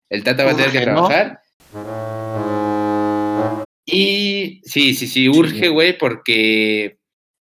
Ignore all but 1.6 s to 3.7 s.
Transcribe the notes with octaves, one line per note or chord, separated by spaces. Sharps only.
G#2
A2
G#2
A2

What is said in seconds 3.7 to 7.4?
Y sí, sí, sí, urge, güey, porque